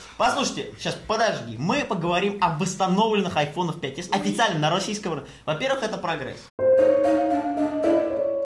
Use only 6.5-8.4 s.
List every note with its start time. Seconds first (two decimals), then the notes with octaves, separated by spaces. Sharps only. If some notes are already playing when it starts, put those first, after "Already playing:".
6.59 C5
6.78 D#4 C#5
7.04 D#4 F5
7.31 D4 F5
7.57 D4 D#5
7.83 E4 D5
8.10 C#5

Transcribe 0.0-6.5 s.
Послушайте, сейчас подожди. Мы поговорим о восстановленных iPhone 5s официально на российском рынке. Во-первых, это прогресс.